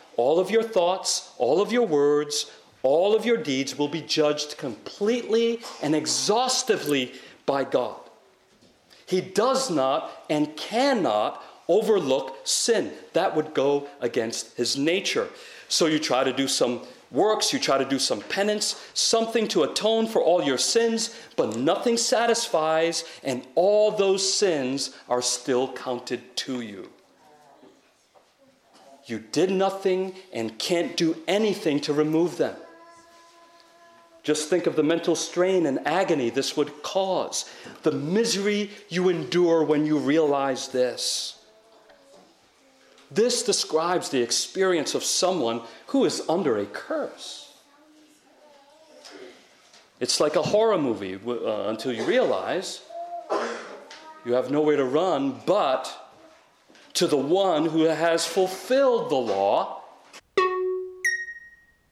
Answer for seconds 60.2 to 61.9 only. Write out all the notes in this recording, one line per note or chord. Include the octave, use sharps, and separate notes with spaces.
F#4
A#6